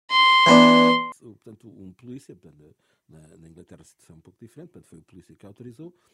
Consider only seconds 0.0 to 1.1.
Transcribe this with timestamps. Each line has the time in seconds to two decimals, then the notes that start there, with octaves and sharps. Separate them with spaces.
0.11 C6
0.46 E3 B3 D4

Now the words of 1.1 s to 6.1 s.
portanto, um polícia, portanto, na, na Inglaterra a situação é um pouco diferente, portanto, foi o polícia que autorizou